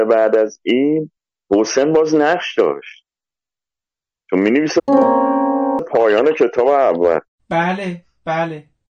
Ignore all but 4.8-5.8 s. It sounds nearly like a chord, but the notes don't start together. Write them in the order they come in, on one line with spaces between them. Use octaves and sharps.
C#4 C4 A#4 A#3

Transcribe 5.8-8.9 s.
پایان کتاب اول. بله بله.